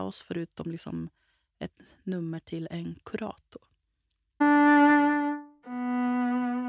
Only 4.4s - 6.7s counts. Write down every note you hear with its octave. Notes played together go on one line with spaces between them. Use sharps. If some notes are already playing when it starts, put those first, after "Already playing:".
Already playing: D4
B3